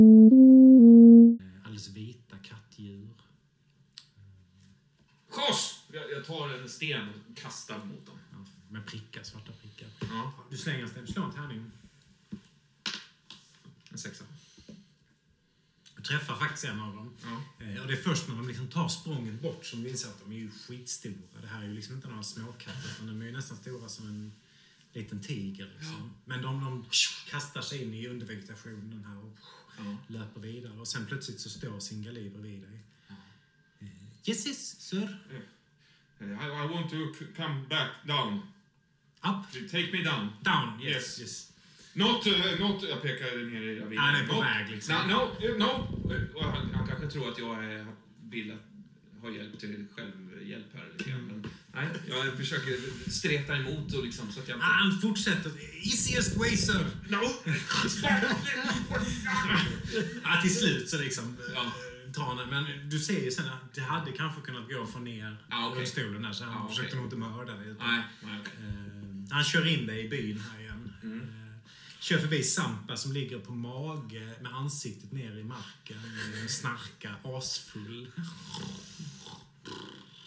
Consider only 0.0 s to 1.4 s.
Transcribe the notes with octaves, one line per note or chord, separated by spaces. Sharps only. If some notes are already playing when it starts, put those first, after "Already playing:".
Already playing: A3
C4
A#3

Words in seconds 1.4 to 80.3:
eh, alldeles vita kattdjur. Schas! Jag, jag tar en sten och kastar mot dem. Ja, med prickar, svarta prickar. Ja, Du slänger en sten, du slår en tärning. En sexa. Du träffar faktiskt en av dem. Ja. Eh, Och det är först när de liksom tar språnget bort som vi inser att de är ju skitstora. Det här är ju liksom inte några småkatter utan de är ju nästan stora som en liten tiger. Liksom. Men de, de kastar sig in i undervegetationen här och Ja. löper vidare. Och sen plötsligt så står Singali bredvid dig. Eh, Yes, yes, sir. I, I want to come back down. Up, Take me down. down, yes, Yes. yes. Not, uh, not, jag pekar ner i ravinen. Han är på väg, liksom. No, no, no. Och han, han kanske tror att jag är, vill att, ha hjälp till självhjälp här lite grann. Men nej, jag försöker streta emot och liksom så att jag inte... Han fortsätter. Easiest way, sir. No! Ja, till slut så liksom Ja. ja. Men du ser ju sen att det hade kanske kunnat gå att få ner Ja, okej. rullstolen där, så han okej. försökte nog inte mörda dig. nej, nej, okej. eh, han kör in dig i byn här igen. Mm. Kör förbi Sampa som ligger på mage med ansiktet ner i marken. Eh, snarkar asfull.